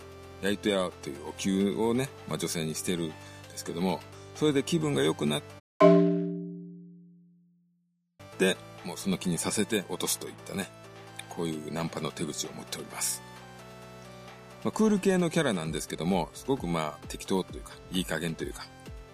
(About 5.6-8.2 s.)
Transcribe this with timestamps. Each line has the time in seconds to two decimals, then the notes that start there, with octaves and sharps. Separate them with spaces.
5.80 F3 D4 G4 D#5 E5 C6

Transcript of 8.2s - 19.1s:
て、もうその気にさせて落とすといったね、こういうナンパの手口を持っております。まあ、クール系のキャラなんですけども、すごくまあ適当というか、いい加減というか、